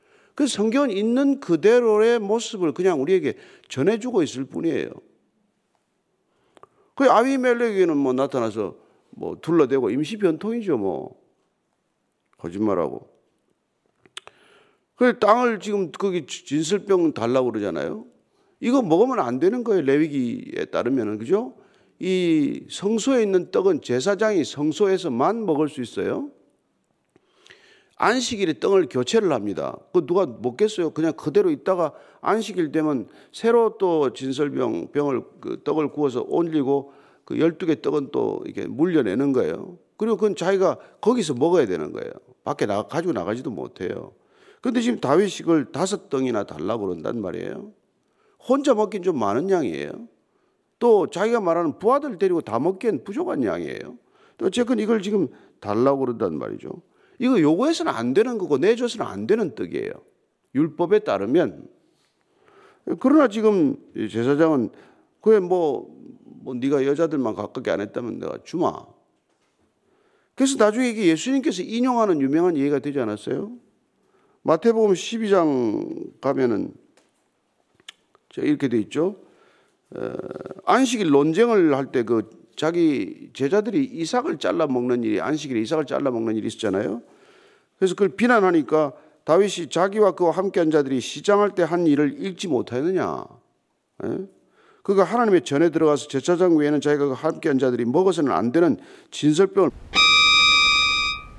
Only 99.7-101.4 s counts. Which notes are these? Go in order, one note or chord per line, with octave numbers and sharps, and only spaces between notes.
D6 D#6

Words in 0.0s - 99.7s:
그 성경은 있는 그대로의 모습을 그냥 우리에게 전해주고 있을 뿐이에요. 그 아비멜렉에게는 뭐 나타나서 뭐 둘러대고 임시 변통이죠, 뭐. 거짓말하고. 그 땅을 지금 거기 진설병 달라고 그러잖아요. 이거 먹으면 안 되는 거예요. 레위기에 따르면은. 그죠? 이 성소에 있는 떡은 제사장이 성소에서만 먹을 수 있어요. 안식일에 떡을 교체를 합니다. 그 누가 먹겠어요? 그냥 그대로 있다가 안식일 되면 새로 또 진설병 병을 그 떡을 구워서 올리고 그 12개 떡은 또 이렇게 물려내는 거예요. 그리고 그건 자기가 거기서 먹어야 되는 거예요. 밖에 나가, 가지고 나가지도 못해요. 근데 지금 그걸 다섯 덩이나 달라고 그런단 말이에요. 혼자 먹긴 좀 많은 양이에요. 또 자기가 말하는 부하들 데리고 다 먹기엔 부족한 양이에요. 또 어쨌건 이걸 지금 달라고 그런단 말이죠. 이거 요구해서는 안 되는 거고 내줘서는 안 되는 떡이에요. 율법에 따르면. 그러나 지금 제사장은 그게 뭐, 뭐 네가 여자들만 가깝게 안 했다면 내가 주마. 그래서 나중에 이게 예수님께서 인용하는 유명한 예가 되지 않았어요? 마태복음 12장 가면은 이렇게 돼 있죠. 안식일 논쟁을 할때그 자기 제자들이 이삭을 잘라 먹는 일이 안식일에 이삭을 잘라 먹는 일이 있었잖아요. 그래서 그걸 비난하니까 다윗이 자기와 그와 함께한 자들이 시장할 때한 일을 읽지 못하였느냐. 예? 그가 하나님의 전에 들어가서 제사장 외에는 자기가 함께한 자들이 먹어서는 안 되는 진설병을